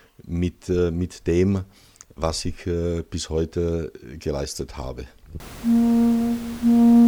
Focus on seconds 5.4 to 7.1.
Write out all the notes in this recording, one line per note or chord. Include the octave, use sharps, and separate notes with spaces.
A#3
A#3